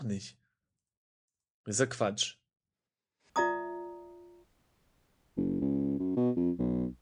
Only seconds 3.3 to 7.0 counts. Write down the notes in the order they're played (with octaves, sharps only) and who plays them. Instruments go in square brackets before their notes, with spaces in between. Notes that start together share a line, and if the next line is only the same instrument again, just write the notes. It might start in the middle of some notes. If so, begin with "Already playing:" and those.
[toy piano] F4 D5 E5 A#5 D#6
[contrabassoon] F#1
C#2
F#2
B2
F2
B1